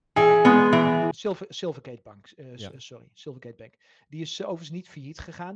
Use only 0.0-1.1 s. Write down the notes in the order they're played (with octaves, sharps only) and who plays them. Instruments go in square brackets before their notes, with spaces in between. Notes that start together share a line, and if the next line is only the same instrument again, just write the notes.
[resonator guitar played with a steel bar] E3 [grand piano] G#4
[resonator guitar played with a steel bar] G#3 B3
E3